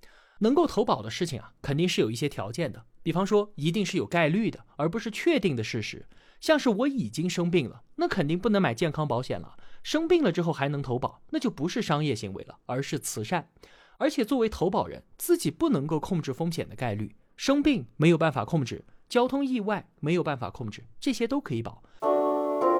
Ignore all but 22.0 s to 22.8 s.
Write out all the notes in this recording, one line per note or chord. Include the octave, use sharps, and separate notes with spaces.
A3 D4 F#4
C4 F4 A#4